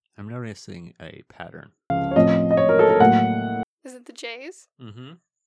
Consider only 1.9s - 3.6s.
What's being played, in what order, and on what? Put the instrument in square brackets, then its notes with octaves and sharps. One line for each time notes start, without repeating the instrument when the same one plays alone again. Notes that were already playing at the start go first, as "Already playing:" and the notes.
Already playing: [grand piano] C#2 C#3 F3 [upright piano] F5
[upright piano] C#5
[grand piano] A2 F3 C4 [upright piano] D#5
[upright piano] D#5
C#5
A#4
A4
A#4
[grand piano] A2 F#3 A#3 [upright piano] F#5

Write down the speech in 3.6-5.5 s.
Is it the Jays? Mm-hmm.